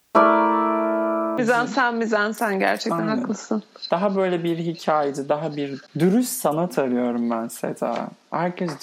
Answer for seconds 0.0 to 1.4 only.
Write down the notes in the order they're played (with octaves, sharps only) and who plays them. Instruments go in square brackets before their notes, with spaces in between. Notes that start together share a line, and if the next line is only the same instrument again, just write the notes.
[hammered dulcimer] A3 E4 A#4 D5